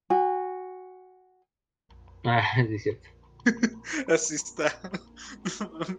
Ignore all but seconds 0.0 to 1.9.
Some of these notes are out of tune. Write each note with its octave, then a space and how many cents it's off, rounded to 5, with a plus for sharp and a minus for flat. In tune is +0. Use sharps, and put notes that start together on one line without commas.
F#4 +0 G#5 -35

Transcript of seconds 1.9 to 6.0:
Ah, sí, es cierto. Así está.